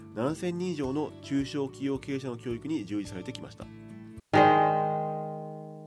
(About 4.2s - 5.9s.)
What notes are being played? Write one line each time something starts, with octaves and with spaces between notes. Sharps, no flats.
D#3 G#3 C5